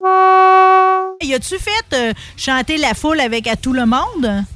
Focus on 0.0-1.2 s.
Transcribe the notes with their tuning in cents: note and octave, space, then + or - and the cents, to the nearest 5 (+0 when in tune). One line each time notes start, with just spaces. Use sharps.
F#4 +30